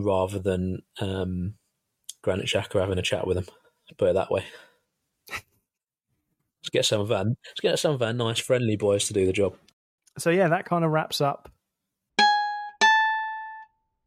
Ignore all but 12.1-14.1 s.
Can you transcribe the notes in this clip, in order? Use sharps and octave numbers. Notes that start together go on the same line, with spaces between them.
G#5
A5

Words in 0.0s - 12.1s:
rather than um, Granit Xhaka having a chat with him. Put it that way. let's get some of our let's get some of our nice friendly boys to do the job. So yeah, that kind of wraps up